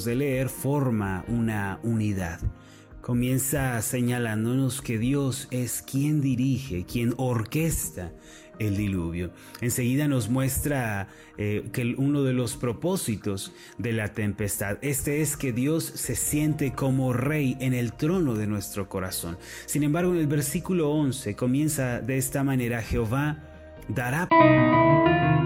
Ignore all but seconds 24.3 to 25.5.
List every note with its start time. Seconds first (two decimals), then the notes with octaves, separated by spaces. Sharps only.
24.31 E4
24.40 C2 D#4
24.57 B2
24.73 D2 E4
24.90 D3
25.06 E2 F4
25.22 C3 D#3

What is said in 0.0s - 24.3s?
de leer forma una unidad. Comienza señalándonos que Dios es quien dirige, quien orquesta el diluvio. Enseguida nos muestra eh, que uno de los propósitos de la tempestad, este es que Dios se siente como rey en el trono de nuestro corazón. Sin embargo, en el versículo 11 comienza de esta manera, Jehová dará